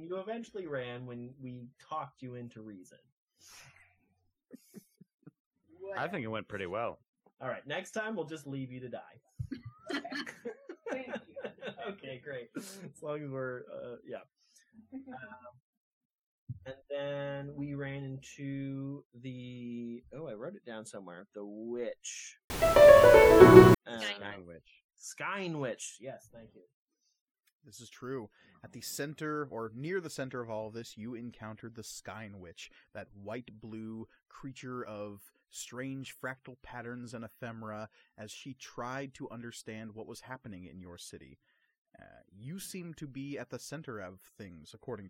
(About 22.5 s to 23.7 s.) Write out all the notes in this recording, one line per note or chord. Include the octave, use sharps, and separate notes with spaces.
E5
D5
C#5
B4
A4
E4
B1 A2 F#3 F#4
F#4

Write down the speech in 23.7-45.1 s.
uh, Skyne. Nine Witch. Skyne witch. Yes, thank you. This is true. At the center, or near the center of all of this, you encountered the Skyne Witch, that white blue creature of strange fractal patterns and ephemera, as she tried to understand what was happening in your city. Uh, you seem to be at the center of things, according